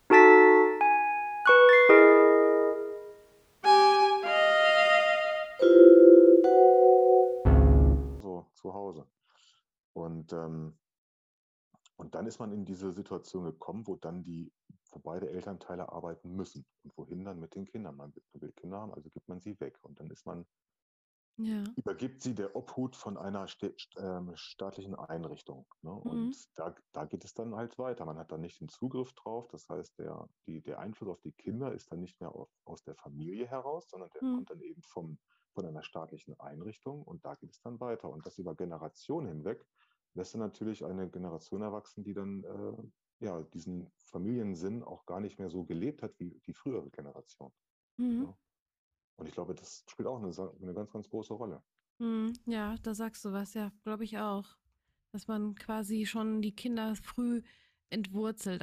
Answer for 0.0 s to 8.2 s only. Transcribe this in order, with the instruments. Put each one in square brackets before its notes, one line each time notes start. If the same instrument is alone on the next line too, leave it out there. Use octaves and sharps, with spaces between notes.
[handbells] D#4 F#4 A4 A5 A6 B6
G#5
B4 C#6 F#6
A6 C7
E4 G#4 A#4 D#5
[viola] G4 G#5
D#5 F5
[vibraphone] E4 F4 G4 B4 C5
F#4 B4 C5 F#5
[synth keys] G#1 C#2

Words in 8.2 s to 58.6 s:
so zu Hause. Und ähm, und dann ist man in diese Situation gekommen, wo dann die, wo beide Elternteile arbeiten müssen. Und wohin dann mit den Kindern? Man will Kinder haben, also gibt man sie weg. Und dann ist man, ja. übergibt sie der Obhut von einer ähm, staatlichen Einrichtung. Ne? Mhm. Und da, da geht es dann halt weiter. Man hat dann nicht den Zugriff drauf. Das heißt, der, die, der Einfluss auf die Kinder ist dann nicht mehr auf, aus der Familie heraus, sondern der mhm. kommt dann eben vom, von einer staatlichen Einrichtung. Und da geht es dann weiter. Und das über Generationen hinweg lässt dann natürlich eine Generation erwachsen, die dann äh, ja, diesen Familiensinn auch gar nicht mehr so gelebt hat wie die frühere Generation. Mhm. Ja. Und ich glaube, das spielt auch eine, eine ganz, ganz große Rolle. Mhm, ja, da sagst du was, ja, glaube ich auch. Dass man quasi schon die Kinder früh entwurzelt.